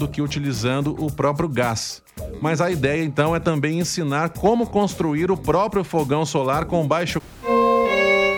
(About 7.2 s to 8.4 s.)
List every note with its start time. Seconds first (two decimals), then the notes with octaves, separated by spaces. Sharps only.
7.44 A#3 C5
7.86 G3 C#5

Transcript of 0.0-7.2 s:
do que utilizando o próprio gás. Mas a ideia então é também ensinar como construir o próprio fogão solar com baixo